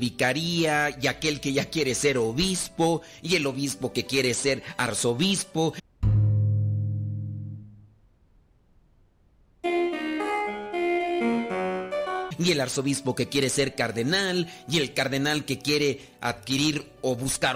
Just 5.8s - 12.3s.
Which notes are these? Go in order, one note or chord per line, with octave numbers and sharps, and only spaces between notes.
G#2 D3
F4
D#4
G#4
G#3
F4
F4
A#3
F#3
D5
F#4